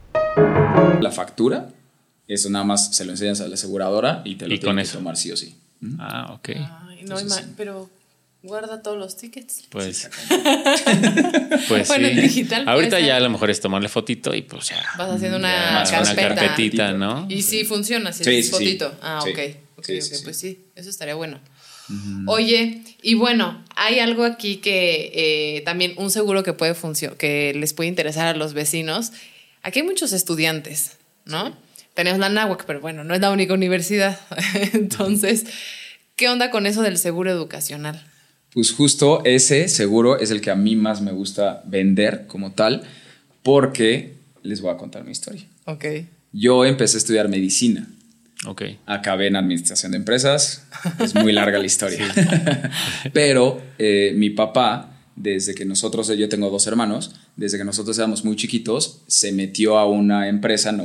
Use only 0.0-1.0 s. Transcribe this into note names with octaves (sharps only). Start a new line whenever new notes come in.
D#5
D#2 G#3 D4 E4 G#4
D2 G#2 A3
D#3 F3 D#4 E4 G#4 C#5